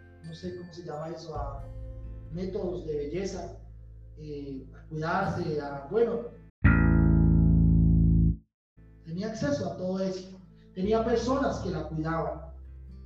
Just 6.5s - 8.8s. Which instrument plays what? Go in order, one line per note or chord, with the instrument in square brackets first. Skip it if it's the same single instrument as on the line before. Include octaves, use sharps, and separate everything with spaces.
[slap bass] A1 E2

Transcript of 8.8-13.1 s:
tenía acceso a todo eso. Tenía personas que la cuidaban.